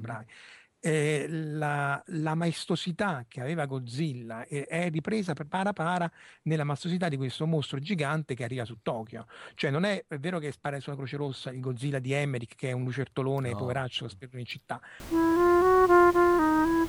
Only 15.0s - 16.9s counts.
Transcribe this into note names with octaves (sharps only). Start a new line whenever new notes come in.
E4
F4
F#4
F4
F4
D#4
E4